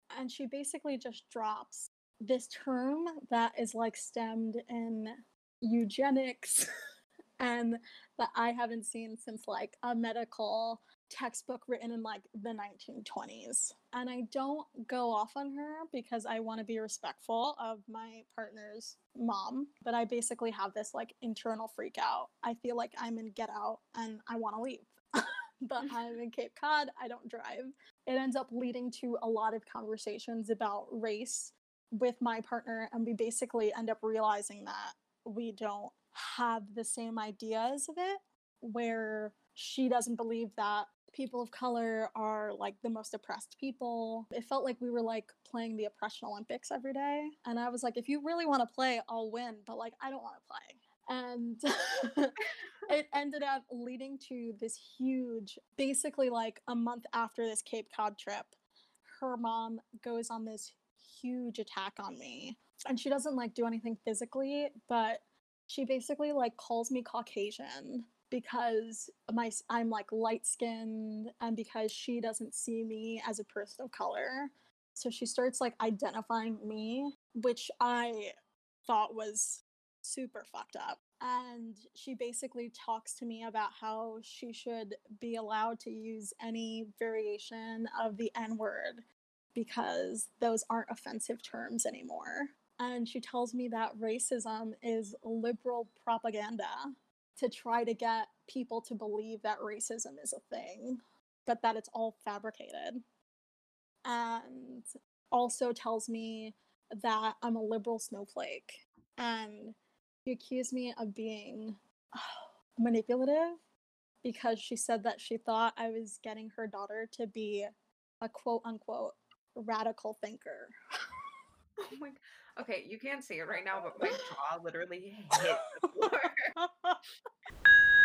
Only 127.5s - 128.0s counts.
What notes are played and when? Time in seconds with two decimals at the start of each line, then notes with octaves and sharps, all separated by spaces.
127.65 G#6